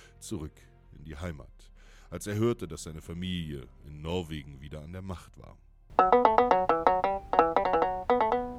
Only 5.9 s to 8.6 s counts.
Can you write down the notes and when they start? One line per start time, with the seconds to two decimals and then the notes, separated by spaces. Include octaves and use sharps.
5.99 F#3
6.12 B3
6.25 A3
6.38 B3
6.51 F#3
6.69 E3
6.87 F#3
7.04 G3
7.33 F#3
7.39 E3
7.56 G3
7.65 F#3
7.73 E3
7.82 F#3
8.10 B3
8.21 A3
8.32 B3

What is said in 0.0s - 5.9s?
zurück in die Heimat, als er hörte, dass seine Familie in Norwegen wieder an der Macht war.